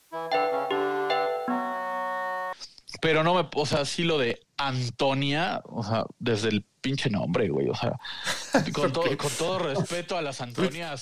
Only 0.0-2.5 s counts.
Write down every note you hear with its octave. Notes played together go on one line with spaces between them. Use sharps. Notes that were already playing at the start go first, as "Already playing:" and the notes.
E3 E4
D3 D4 B4 E5 G5
C#3 C#4
D3 D4 G4
B4 E5 G5
F#3 B3 F#4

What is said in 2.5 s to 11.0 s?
Pero no me, o sea, sí lo de Antonia, o sea, desde el pinche nombre, güey, o sea, con, todo, con todo respeto a las Antonias.